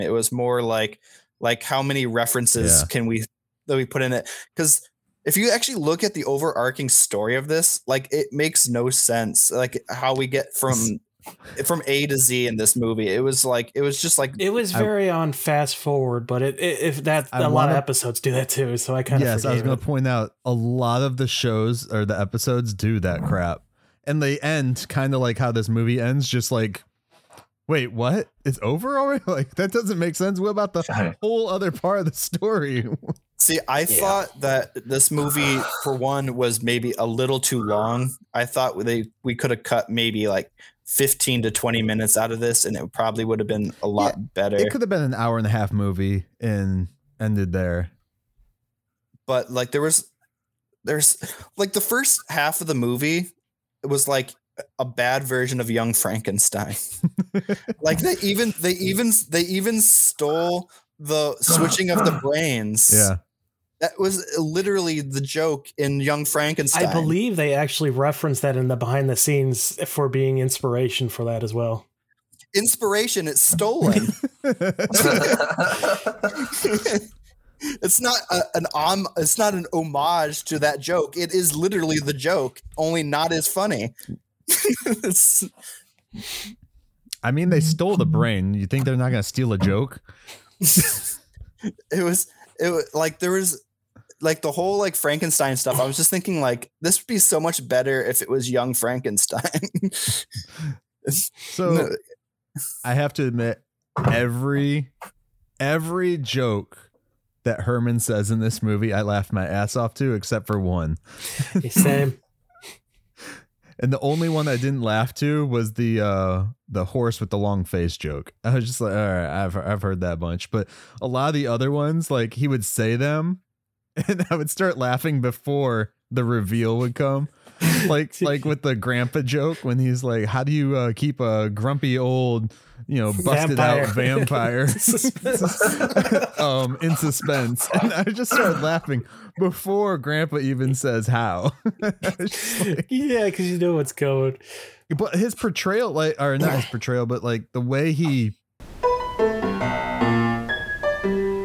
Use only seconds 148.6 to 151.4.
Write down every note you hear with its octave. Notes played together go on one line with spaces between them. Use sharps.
B4
B5
A3
G2
B1
A#2
G#6
D5
G3